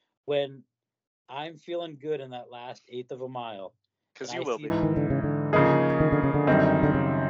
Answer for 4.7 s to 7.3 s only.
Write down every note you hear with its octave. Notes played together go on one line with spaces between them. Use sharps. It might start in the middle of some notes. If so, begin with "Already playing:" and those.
Already playing: G#2 E3 G#3
D#3
D3
C#3
D3
C#3 F3 A#3 D#4 G#4
D#3
D3
C#3
D3
F#2 D#3 G3 C4 D#4
D3
C#3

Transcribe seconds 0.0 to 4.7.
When I'm feeling good in that last eighth of a mile, Because you I will see be.